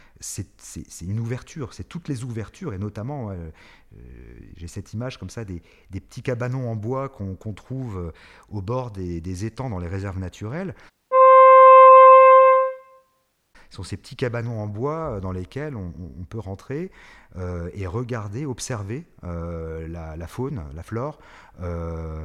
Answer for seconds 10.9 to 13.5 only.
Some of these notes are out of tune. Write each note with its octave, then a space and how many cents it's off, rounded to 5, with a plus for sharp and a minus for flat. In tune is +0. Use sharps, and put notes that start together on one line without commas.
C5 +5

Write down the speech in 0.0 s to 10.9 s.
c'est une ouverture, c'est toutes les ouvertures, et notamment, euh, euh, j'ai cette image comme ça des, petits cabanons en bois qu'on trouve euh, au bord des, étangs dans les réserves naturelles.